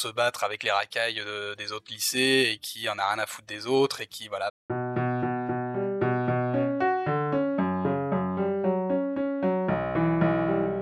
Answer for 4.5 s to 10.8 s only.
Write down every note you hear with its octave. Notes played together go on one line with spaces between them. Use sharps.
B2
B2
B2
B2
G3
B2
B2
C#4
F#4
D3
C#4
F#2
C#3
F#2
G3
F#3
C#4
C#4
F#3
B1
E3
B1
G3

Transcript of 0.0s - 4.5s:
se battre avec les racailles des autres lycées et qui en a rien à foutre des autres et qui voilà